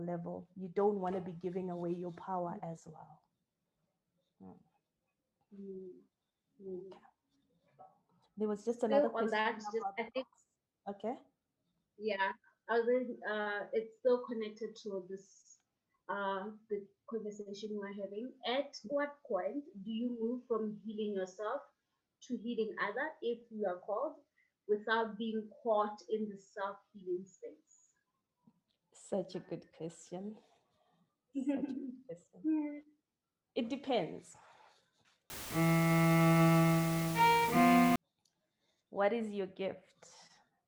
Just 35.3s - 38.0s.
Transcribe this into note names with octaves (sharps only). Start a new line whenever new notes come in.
E3
A#4
F3 B3